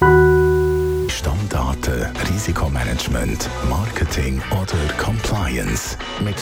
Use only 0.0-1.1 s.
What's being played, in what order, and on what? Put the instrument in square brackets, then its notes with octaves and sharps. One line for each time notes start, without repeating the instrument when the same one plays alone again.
[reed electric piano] D#2 F#4 B5 F#6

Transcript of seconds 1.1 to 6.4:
Stammdaten, Risikomanagement, Marketing oder Compliance. Mit